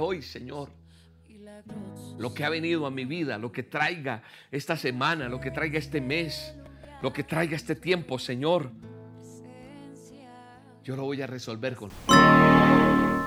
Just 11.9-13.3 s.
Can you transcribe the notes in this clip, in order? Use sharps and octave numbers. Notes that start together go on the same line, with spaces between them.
D#1 D#3 C#4 C6 E6 A6